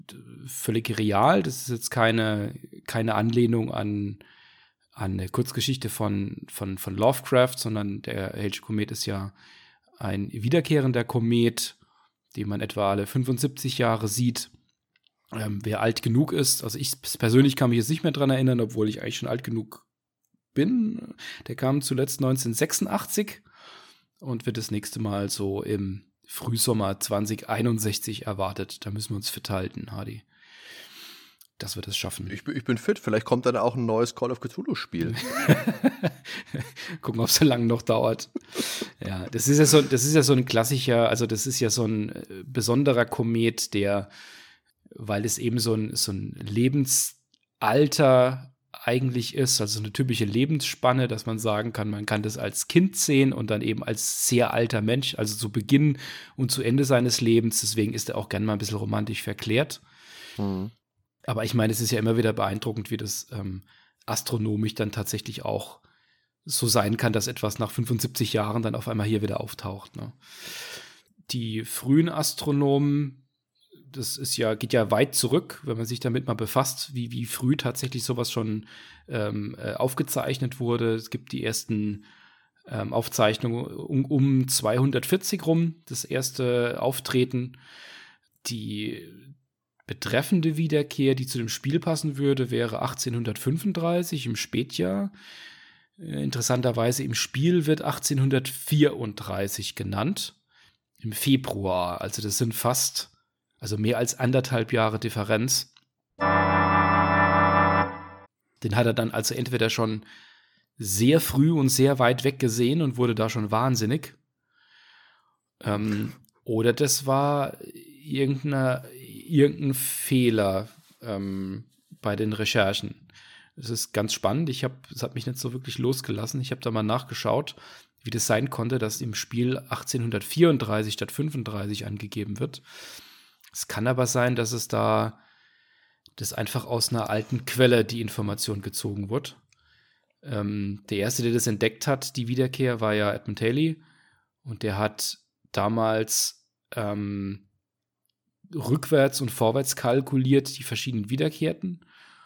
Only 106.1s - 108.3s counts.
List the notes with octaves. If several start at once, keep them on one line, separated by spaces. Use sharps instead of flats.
F#2 E3 G3 D4 E5 A6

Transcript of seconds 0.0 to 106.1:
völlig real. Das ist jetzt keine, keine Anlehnung an, an eine Kurzgeschichte von, von, von Lovecraft, sondern der Helge Komet ist ja ein wiederkehrender Komet, den man etwa alle 75 Jahre sieht. Ähm, wer alt genug ist, also ich persönlich kann mich jetzt nicht mehr dran erinnern, obwohl ich eigentlich schon alt genug bin. Der kam zuletzt 1986 und wird das nächste Mal so im Frühsommer 2061 erwartet. Da müssen wir uns fit halten, Hardy. Dass wir das schaffen. Ich, ich bin fit. Vielleicht kommt dann auch ein neues Call of Cthulhu-Spiel. Gucken, ob es so lange noch dauert. Ja, das ist ja so, das ist ja so ein klassischer, also das ist ja so ein äh, besonderer Komet, der, weil es eben so ein, so ein Lebensalter eigentlich ist, also eine typische Lebensspanne, dass man sagen kann, man kann das als Kind sehen und dann eben als sehr alter Mensch, also zu Beginn und zu Ende seines Lebens. Deswegen ist er auch gern mal ein bisschen romantisch verklärt. Mhm. Aber ich meine, es ist ja immer wieder beeindruckend, wie das ähm, astronomisch dann tatsächlich auch so sein kann, dass etwas nach 75 Jahren dann auf einmal hier wieder auftaucht. Ne? Die frühen Astronomen das ist ja, geht ja weit zurück, wenn man sich damit mal befasst, wie, wie früh tatsächlich sowas schon ähm, äh, aufgezeichnet wurde. Es gibt die ersten ähm, Aufzeichnungen um, um 240 rum, das erste Auftreten. Die betreffende Wiederkehr, die zu dem Spiel passen würde, wäre 1835 im Spätjahr. Äh, interessanterweise im Spiel wird 1834 genannt. Im Februar. Also das sind fast also mehr als anderthalb Jahre Differenz.